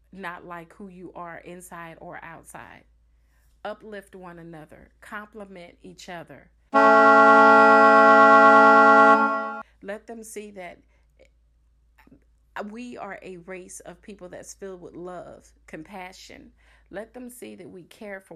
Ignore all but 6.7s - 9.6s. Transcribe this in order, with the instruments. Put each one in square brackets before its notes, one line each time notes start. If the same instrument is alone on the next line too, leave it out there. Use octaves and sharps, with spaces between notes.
[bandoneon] A3 C#4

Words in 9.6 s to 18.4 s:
Let them see that we are a race of people that's filled with love, compassion. Let them see that we care for